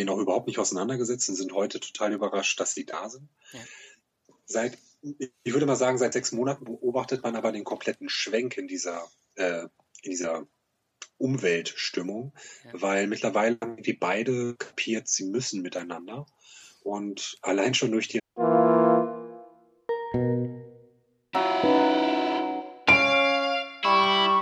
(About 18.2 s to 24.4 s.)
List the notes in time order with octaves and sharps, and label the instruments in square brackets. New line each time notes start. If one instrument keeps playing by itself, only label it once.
[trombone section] E3 A#3 F4
[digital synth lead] A#4
[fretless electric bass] B2
[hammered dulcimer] F#3 [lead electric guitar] E4 F4
[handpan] C#4 D#4 B4
[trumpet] C#4 [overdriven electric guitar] F5 [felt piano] D7
[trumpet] G3 [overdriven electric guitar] E4 [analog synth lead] C#6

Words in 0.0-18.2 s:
denen auch überhaupt nicht auseinandergesetzt und sind heute total überrascht, dass sie da sind. Ja. Seit, ich würde mal sagen, seit sechs Monaten beobachtet man aber den kompletten Schwenk in dieser, äh, in dieser Umweltstimmung, ja. weil mittlerweile haben die beide kapiert, sie müssen miteinander. Und allein schon durch die